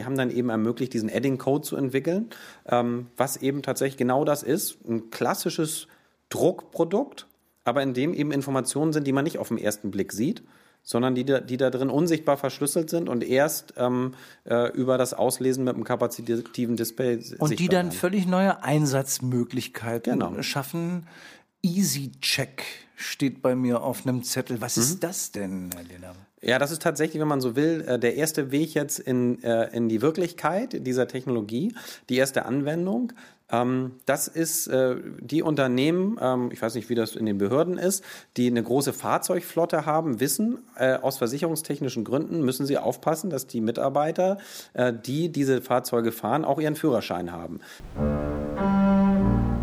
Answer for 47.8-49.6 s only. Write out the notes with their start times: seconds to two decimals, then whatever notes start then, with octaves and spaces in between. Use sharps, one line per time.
47.96 D2
48.58 G3
49.21 A#1